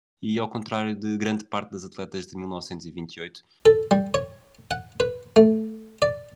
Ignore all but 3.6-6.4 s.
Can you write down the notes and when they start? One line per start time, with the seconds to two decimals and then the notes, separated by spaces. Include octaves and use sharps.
3.66 A4
3.91 G3
4.14 C#5
4.71 F#5
5.00 B4
5.36 A3
6.02 D5